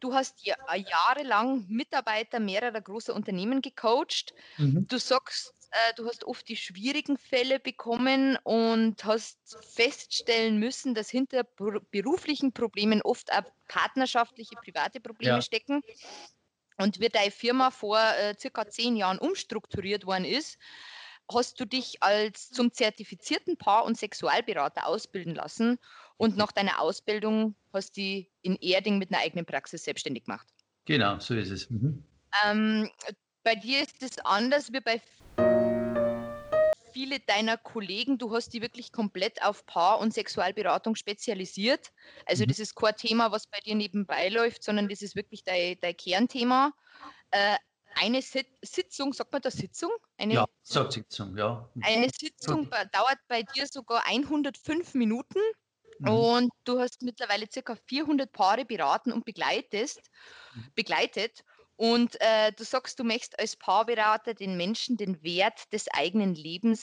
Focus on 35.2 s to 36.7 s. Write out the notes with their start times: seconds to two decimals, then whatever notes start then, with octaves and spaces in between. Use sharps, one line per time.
35.38 A#2 F#3 D#5
35.95 D5
36.52 D#5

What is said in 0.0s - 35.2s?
Du hast ja jahrelang Mitarbeiter mehrerer großer Unternehmen gecoacht. Mhm. Du sagst, äh, du hast oft die schwierigen Fälle bekommen und hast feststellen müssen, dass hinter beruflichen Problemen oft auch partnerschaftliche, private Probleme ja. stecken. Und wie deine Firma vor äh, circa zehn Jahren umstrukturiert worden ist, hast du dich als zum zertifizierten Paar- und Sexualberater ausbilden lassen und nach deiner Ausbildung hast du in Erding mit einer eigenen Praxis selbstständig gemacht. Genau, so ist es. Mhm. Ähm, bei dir ist es anders wie bei